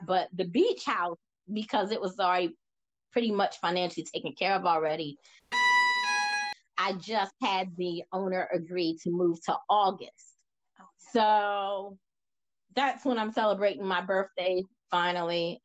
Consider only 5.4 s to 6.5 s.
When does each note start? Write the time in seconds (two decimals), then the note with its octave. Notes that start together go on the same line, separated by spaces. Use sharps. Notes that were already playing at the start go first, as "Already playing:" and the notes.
5.52 B5
6.05 G#5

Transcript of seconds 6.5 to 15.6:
I just had the owner agree to move to August. So that's when I'm celebrating my birthday finally.